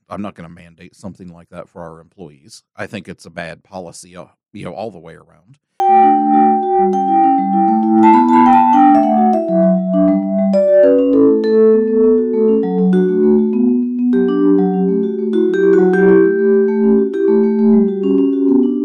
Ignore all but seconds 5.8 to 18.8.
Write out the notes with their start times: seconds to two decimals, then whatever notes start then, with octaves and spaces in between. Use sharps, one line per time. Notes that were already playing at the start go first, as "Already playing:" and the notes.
Already playing: F#4 G5
5.88 A3
6.03 D4
6.18 A3
6.33 F#4
6.48 F#4
6.63 F#4
6.78 G3
6.93 C#4 G5
7.08 E4
7.24 C#4
7.38 G3
7.53 E4
7.68 A3
7.83 E4
7.98 E4
8.03 A5
8.13 B3 B5
8.28 B3 A5
8.33 B5
8.43 B3 G5
8.53 A5
8.58 B3
8.73 D4 G5
8.88 A3
8.95 E5
9.03 A3 F#5
9.18 F#4
9.33 E4 E5
9.48 F#3
9.63 F#3
9.78 F#3
9.94 D4
10.08 G3
10.23 G3
10.39 G3
10.53 F#4 D5
10.68 F#4
10.83 C#4 B4
10.98 C#4
11.13 E4 A4
11.28 A3
11.43 A3 A4
11.58 A3
11.73 B3
11.88 B3
12.03 B3
12.18 F#4
12.34 A3
12.48 C#4
12.63 F#3
12.79 F#3
12.93 D4 F#4
13.08 A3
13.23 A3
13.38 F#4
13.53 B3
13.68 B3
13.83 B3
13.99 B3
14.13 F#3 G4
14.29 D4
14.43 F#3
14.58 F#3
14.73 C#4
14.89 A3
15.03 F#4
15.19 A3
15.33 E4 F#4
15.48 F#3
15.54 G4
15.63 E4
15.73 F#4
15.78 F#3
15.93 E4 G4
16.09 E4
16.24 A3
16.39 A3
16.53 A3
16.68 A3
16.84 C#4
16.98 F#4
17.13 E4 G4
17.28 A3
17.43 A3
17.59 A3
17.73 G3
17.88 F#4
18.04 C#4
18.18 C#4
18.33 F#4
18.48 B3
18.63 D4